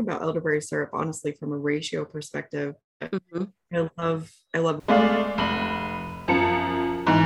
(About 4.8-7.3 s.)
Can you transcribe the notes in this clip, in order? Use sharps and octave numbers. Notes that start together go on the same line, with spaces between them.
G#3 A3 D5 F5
F1 B5 F#7
F#2 F3 A5 C#7
G#2 E3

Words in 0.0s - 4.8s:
about elderberry syrup honestly from a ratio perspective. Mm-hmm. I love I love